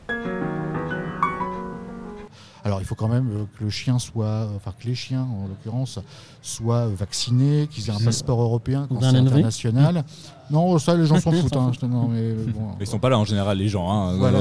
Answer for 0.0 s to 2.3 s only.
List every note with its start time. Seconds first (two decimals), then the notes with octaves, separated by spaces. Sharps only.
0.09 A#3 G#6
0.25 F#3
0.41 D#3
0.58 D#2
0.74 E2
0.91 F#3 F#6
1.07 F#3
1.23 F#3 C#6
1.40 F#3 B5
1.56 A#3
1.73 F#3
1.88 A#3
2.05 G#3